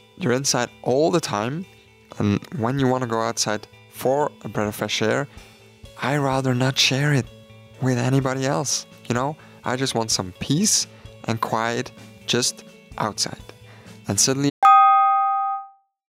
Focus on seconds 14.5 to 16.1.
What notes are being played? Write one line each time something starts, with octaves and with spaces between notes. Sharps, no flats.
G5 D#6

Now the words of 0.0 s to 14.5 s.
you're inside all the time, and when you want to go outside for a breath of fresh air, I rather not share it with anybody else. You know, I just want some peace and quiet just outside. And suddenly